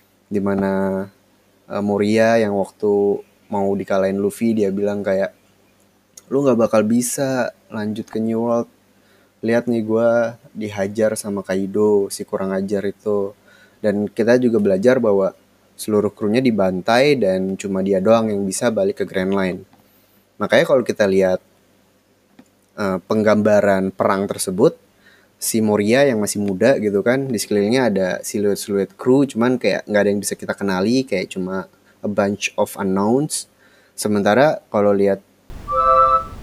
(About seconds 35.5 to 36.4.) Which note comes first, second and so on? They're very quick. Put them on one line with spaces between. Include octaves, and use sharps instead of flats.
D6 C5 E6 E5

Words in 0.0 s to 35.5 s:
di mana uh, Moria yang waktu mau dikalahin Luffy dia bilang kayak lu nggak bakal bisa lanjut ke New World lihat nih gue dihajar sama Kaido si kurang ajar itu. Dan kita juga belajar bahwa seluruh krunya dibantai dan cuma dia doang yang bisa balik ke Grand Line. Makanya kalau kita lihat uh, penggambaran perang tersebut si Moria yang masih muda gitu kan di sekelilingnya ada siluet-siluet kru cuman kayak nggak ada yang bisa kita kenali kayak cuma a bunch of unknowns. Sementara kalau lihat